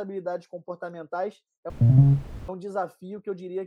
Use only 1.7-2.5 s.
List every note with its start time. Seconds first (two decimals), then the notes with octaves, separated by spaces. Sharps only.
1.81 A#2
1.89 C3
1.98 C#3